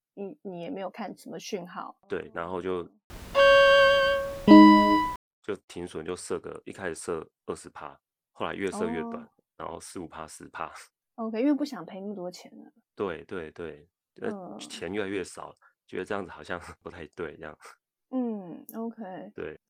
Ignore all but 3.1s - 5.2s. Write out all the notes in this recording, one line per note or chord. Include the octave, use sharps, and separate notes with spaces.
C#5 G6
G#3 D#4 B5